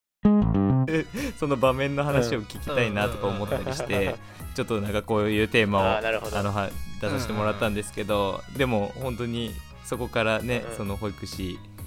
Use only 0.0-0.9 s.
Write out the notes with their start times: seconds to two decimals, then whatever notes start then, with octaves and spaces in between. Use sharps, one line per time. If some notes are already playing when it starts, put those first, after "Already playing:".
0.25 G#3
0.42 A1
0.54 G2
0.70 C3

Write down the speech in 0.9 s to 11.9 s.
その場面の話を聞きたいなとか思ったりして、ちょっとなんかこういうテーマをあのは出させてもらったんですけど、でも本当にそこからね、うんその保育士